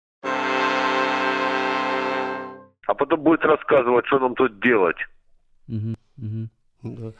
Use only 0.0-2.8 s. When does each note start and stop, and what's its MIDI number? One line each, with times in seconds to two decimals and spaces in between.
0.25 2.69 43
0.25 2.69 48
0.25 2.69 69
0.25 2.69 72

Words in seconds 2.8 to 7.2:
а потом будет рассказывать, что нам тут делать. Мгм. Да.